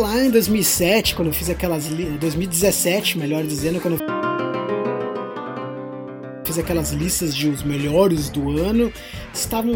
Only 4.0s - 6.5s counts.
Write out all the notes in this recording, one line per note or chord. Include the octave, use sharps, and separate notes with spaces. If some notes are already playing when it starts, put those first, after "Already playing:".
Already playing: D#4
G3 F4
C3 F4
C3 C4
G3 C4
G3 G#3
C3 B3
C3 C4
G3 B3
G3
D4
C3
C4
C3
G3
G3
C3
C3